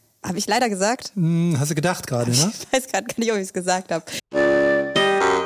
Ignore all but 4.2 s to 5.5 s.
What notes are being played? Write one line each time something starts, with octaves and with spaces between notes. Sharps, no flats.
C#2 D5
G3 G4 D#5
F#2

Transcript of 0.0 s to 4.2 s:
Habe ich leider gesagt? Hm, hast du gedacht gerade, ne? Ich weiß gerade gar nicht, ob ich es gesagt habe.